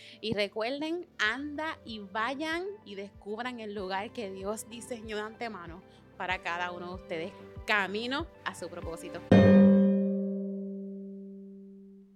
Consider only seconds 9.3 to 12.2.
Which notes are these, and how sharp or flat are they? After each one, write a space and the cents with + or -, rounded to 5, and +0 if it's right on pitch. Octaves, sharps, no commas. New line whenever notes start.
G3 +0 C5 +40 D#5 -30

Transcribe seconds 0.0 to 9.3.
Y recuerden, anda y vayan y descubran el lugar que Dios diseñó de antemano para cada uno de ustedes. Camino a su propósito.